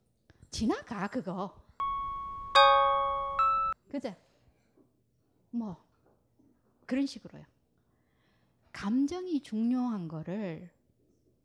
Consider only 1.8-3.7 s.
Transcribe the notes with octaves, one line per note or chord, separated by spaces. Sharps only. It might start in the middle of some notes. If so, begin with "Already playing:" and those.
Already playing: C#6
C#5 G#5 C#6 D#6 G6
E6